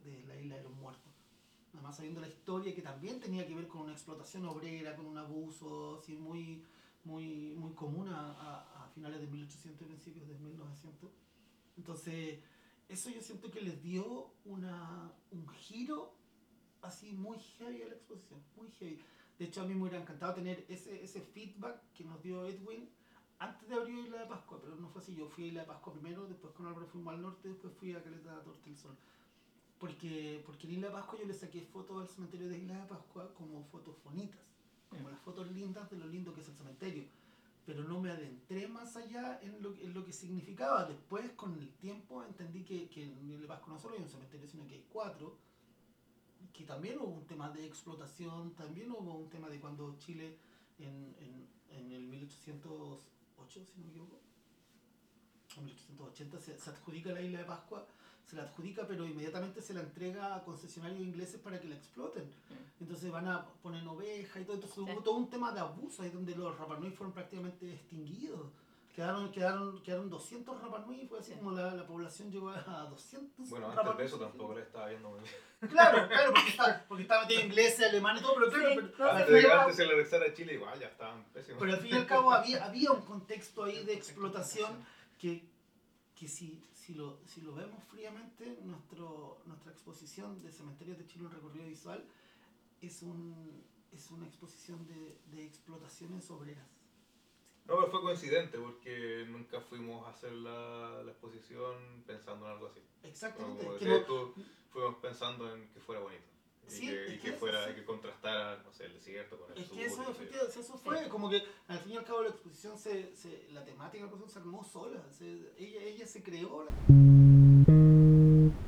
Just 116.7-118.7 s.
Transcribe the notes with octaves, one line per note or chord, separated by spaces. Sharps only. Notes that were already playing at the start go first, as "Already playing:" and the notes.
C#3
D#3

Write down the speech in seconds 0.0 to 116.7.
de la isla de los muertos. Nada más sabiendo la historia que también tenía que ver con una explotación obrera, con un abuso así muy, muy, muy común a, a- a finales de 1800 y principios de 1900. Entonces, eso yo siento que les dio una, un giro así muy heavy a la exposición, muy heavy. De hecho, a mí me hubiera encantado tener ese, ese feedback que nos dio Edwin antes de abrir Isla de Pascua, pero no fue así. Yo fui a Isla de Pascua primero, después con Álvaro fuimos al norte, después fui a Caleta de Torte del Sol. Porque, porque en Isla de Pascua yo le saqué fotos al cementerio de Isla de Pascua como fotos bonitas, como las fotos lindas de lo lindo que es el cementerio. Pero no me adentré más allá en lo, en lo que significaba. Después, con el tiempo, entendí que, que en Isla de Pascua no solo hay un cementerio, sino que hay cuatro que también hubo un tema de explotación, también hubo un tema de cuando Chile en, en, en el 1808, si no me equivoco, en 1880 se, se adjudica la isla de Pascua, se la adjudica pero inmediatamente se la entrega a concesionarios ingleses para que la exploten. Entonces van a poner ovejas y todo, entonces hubo todo un tema de abuso ahí donde los Rapanui fueron prácticamente extinguidos. Quedaron, quedaron, quedaron 200 Rapanui fue así Sí. como la, la población llegó a 200 Bueno, antes Rapa de eso tampoco le estaba viendo muy bien. Claro, claro, porque está, porque está metido inglés, alemán y todo, pero claro, Sí, pero, Antes de antes de regresar a Chile, igual ya estaban pésimos. pero al fin y al cabo había, había un contexto ahí de explotación que, que si, si, lo, si lo vemos fríamente, nuestro, nuestra exposición de Cementerios de Chile, un recorrido visual, es, un, es una exposición de, de explotaciones obreras. Fue coincidente porque nunca fuimos a hacer la, la exposición pensando en algo así. Exactamente. Como no- tú, fuimos pensando en que fuera bonito. Y Sí, que, y que que eso fuera, sí. que contrastara, no sé, el desierto con el Es sur. que eso, efectivamente, eso fue, como que al fin y al cabo la exposición, se, se, la temática de la exposición se armó sola, se- ella, ella se creó la